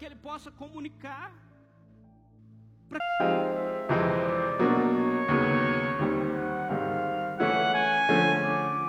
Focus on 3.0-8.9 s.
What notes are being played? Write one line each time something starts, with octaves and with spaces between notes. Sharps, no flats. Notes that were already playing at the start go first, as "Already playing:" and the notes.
Already playing: F5
F3 G#3 C4 D#4 G4
E5
F2 C3 E3 G#3 C4 D#5
D5
B2 F#3 A#3 D4
C#5
D#2 C#3 F#3 B3
D#2 D#3 G3 C4
F#5
G#2 D#3 G3 C4 F5
E3 A3 C#4 E4 F#5
G#5
D3 F3 A3 C#4
D6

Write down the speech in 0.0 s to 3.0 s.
Ele possa comunicar, para